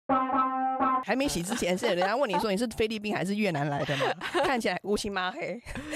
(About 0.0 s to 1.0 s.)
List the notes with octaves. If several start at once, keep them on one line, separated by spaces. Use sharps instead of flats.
C4
C4
C4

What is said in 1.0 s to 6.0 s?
还没洗之前是人家问你说你是菲律宾还是越南来的嘛？看起来乌漆嘛黑。